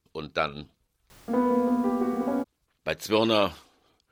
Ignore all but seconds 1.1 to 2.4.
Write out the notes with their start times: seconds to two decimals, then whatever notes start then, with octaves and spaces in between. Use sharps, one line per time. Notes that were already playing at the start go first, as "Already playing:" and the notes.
1.28 A#3
1.33 B3
1.50 A#3
1.67 B3
1.84 G4
2.01 F#4
2.13 A#3
2.21 B3
2.28 C#4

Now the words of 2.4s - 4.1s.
bei Zwirner